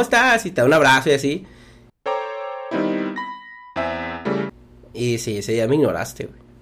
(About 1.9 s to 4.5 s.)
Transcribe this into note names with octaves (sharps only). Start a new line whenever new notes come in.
A4 C5 C#5 G5 A#5 D6
D#3 G3 B3 C4 D#4 E4
B5 A#6
E2 C4 E5 G#5
C#3 E3 G3 A3